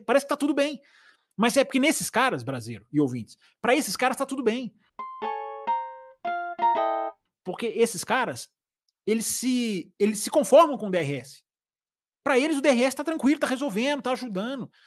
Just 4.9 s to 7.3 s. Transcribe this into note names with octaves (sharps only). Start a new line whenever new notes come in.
C6
A4 C#5 G#5 C#6
C5 A#5
F4 F5
F4 A#5
E4 A4 D#5 G5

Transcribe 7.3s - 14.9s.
Porque esses caras, eles se, eles se conformam com o DRS. Para eles o DRS está tranquilo, está resolvendo, está ajudando.